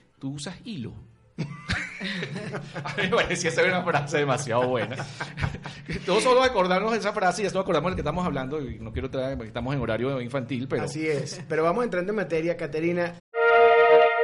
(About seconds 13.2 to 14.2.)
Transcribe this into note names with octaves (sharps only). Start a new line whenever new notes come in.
A#4 D#5 F5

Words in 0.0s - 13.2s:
tú usas hilo. a mí me parecía ser una frase demasiado buena. Todos solo acordarnos de esa frase y ya no acordamos de que estamos hablando y no quiero traer, porque estamos en horario infantil, pero Así es. Pero vamos entrando en materia, Caterina.